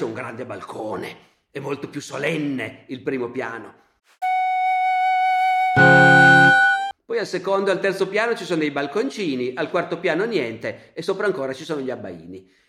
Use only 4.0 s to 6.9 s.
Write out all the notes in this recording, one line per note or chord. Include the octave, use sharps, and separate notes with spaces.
F#5
C#3 F3 G5 F#6